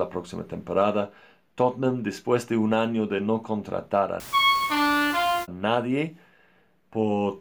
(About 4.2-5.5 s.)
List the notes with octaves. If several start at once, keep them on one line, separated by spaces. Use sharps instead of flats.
C#6
D4
F4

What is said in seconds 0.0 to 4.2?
la próxima temporada. Tottenham, después de un año de no contratar a